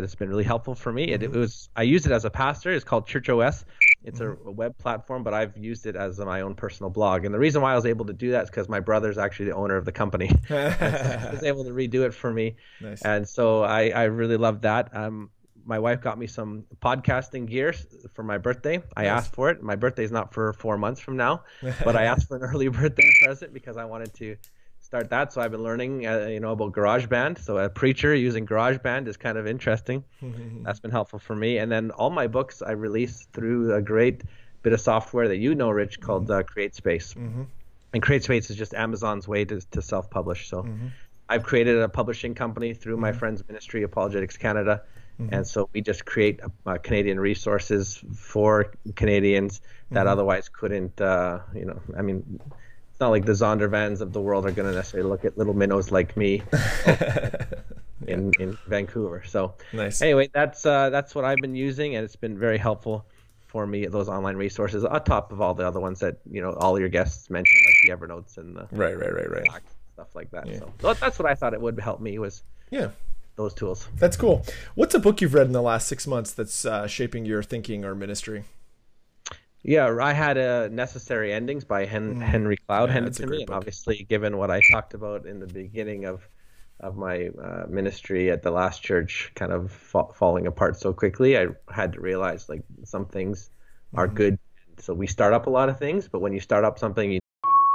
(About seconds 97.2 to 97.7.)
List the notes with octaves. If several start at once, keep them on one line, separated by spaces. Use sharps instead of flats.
C#6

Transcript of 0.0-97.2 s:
has been really helpful for me. It, it mm-hmm. was I used it as a pastor. It's called Church OS. It's mm-hmm. a, a, web platform, but I've used it as my own personal blog. And the reason why I was able to do that is because my brother's actually the owner of the company. so he was able to redo it for me. Nice. And so I I really love that. Um, my wife got me some podcasting gear for my birthday. I nice. asked for it. My birthday's not for four months from now, but I asked for an early birthday present because I wanted to start that. So I've been learning, uh, you know, about GarageBand. So a preacher using GarageBand is kind of interesting. That's been helpful for me. And then all my books I release through a great bit of software that you know, Rich, called uh, CreateSpace. Mm-hmm. and CreateSpace is just Amazon's way to, to self-publish. So I've created a publishing company through my friend's ministry, Apologetics Canada, and so we just create uh, Canadian resources for Canadians that otherwise couldn't. Uh, you know, I mean, not like the Zondervans of the world are going to necessarily look at little minnows like me in, in Vancouver. So Nice. anyway, that's uh, that's what I've been using, and it's been very helpful for me. Those online resources, on top of all the other ones that you know all your guests mentioned, like the Evernotes and the Right, right, right, right. Stuff like that. So so that's what I thought it would help me was Yeah. those tools. That's cool. What's a book you've read in the last six months that's uh, shaping your thinking or ministry? Yeah, I had a Necessary Endings by Hen- Henry Cloud Yeah, handed to me, and obviously, given what I talked about in the beginning of of my uh, ministry at the last church, kind of fa- falling apart so quickly, I had to realize like some things are Mm-hmm. good. So we start up a lot of things, but when you start up something, you